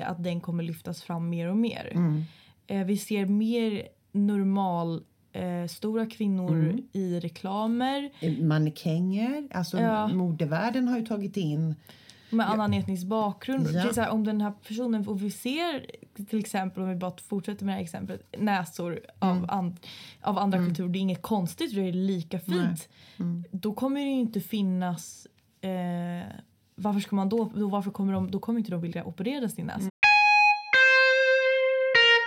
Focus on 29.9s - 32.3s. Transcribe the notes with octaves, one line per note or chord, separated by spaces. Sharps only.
G#5
C5
A#4